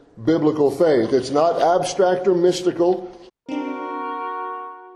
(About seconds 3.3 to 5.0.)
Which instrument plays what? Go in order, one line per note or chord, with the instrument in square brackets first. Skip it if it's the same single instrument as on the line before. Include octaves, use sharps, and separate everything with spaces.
[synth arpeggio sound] C4 D4 [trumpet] F#4 [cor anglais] A#4